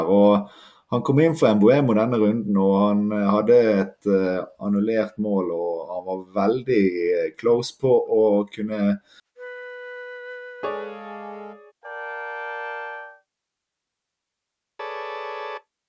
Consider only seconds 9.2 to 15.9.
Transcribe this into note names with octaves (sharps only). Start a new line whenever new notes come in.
B4
G#3 G#4 A4 C#5 D5 F5
A#4 D5 F5 G5 A5
G#4 A4 B4 C#5 D5 A5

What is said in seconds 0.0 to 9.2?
og Han kom inn for Mbuemo denne runden, og han eh, hadde et uh, annullert mål. og Han var veldig close på å kunne